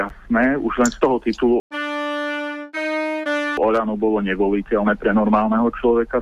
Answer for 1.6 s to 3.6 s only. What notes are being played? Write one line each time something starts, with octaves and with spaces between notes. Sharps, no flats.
D4
D#4
D4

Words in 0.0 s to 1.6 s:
jasné. Už len z toho titulu